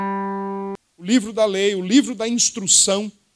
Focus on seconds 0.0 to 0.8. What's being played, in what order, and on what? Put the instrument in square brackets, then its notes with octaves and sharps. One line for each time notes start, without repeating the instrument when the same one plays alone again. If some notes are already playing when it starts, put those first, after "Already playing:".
Already playing: [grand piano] G3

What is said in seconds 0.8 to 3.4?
o livro da lei, o livro da instrução,